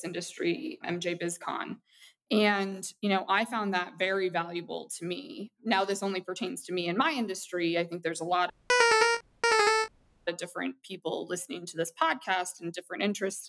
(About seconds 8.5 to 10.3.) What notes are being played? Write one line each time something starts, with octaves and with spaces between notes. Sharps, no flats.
B4
A#4
A4
A#4
A#4
A4
G#4
A4